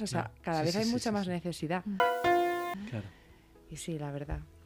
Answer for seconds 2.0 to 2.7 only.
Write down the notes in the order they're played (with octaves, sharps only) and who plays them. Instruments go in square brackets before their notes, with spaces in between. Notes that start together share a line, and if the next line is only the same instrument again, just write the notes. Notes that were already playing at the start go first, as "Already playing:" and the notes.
Already playing: [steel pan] B4 F5 B5
[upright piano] F4